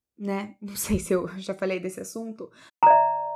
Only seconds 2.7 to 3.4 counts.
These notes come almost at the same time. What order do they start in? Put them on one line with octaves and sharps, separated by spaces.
A#5 D5 E5